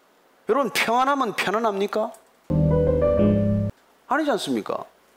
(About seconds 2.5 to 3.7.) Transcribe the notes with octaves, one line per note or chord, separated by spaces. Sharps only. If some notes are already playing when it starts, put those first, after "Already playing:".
Already playing: D#2 D#3 G3 B3 D4 C5
B4
C5
D5
G#2 F3 G#3 D5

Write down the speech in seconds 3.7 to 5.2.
아니지 않습니까?